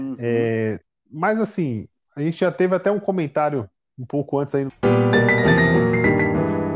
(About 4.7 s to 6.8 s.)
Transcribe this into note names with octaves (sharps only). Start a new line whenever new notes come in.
A#2 G3 B3
B2 G3 A#3 A6
B6
A#6
E2 C3 F3 A#3 A6
A#6
A#2 F#3 A#3
C7
G2 D#3 G3 A#3 B6
B6
G2 E3 G#3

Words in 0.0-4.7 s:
Uhum. É, mas assim, a gente já teve até um comentário um pouco antes aí no